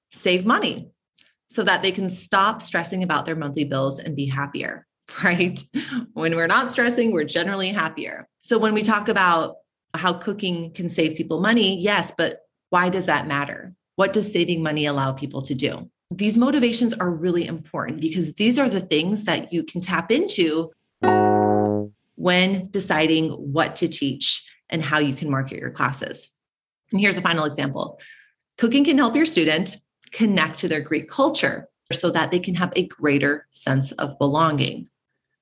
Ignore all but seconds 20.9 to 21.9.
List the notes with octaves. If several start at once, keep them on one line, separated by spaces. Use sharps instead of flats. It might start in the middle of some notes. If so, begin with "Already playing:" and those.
G#2 F#4 A#5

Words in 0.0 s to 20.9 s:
save money so that they can stop stressing about their monthly bills and be happier, right? When we're not stressing, we're generally happier. So when we talk about how cooking can save people money, yes, but why does that matter? What does saving money allow people to do? These motivations are really important because these are the things that you can tap into